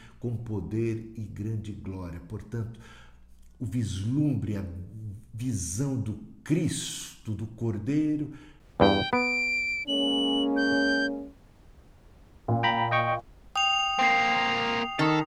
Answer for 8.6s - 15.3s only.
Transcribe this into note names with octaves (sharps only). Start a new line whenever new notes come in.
E2 G2 G5
B3 D7
G#3 A#3 C#4 F#7
G6
A#2
G5 A#5 B5
D#5 G5 C#6
G5 D#6 F7
A#3 C4 G5 C7
D#3 A4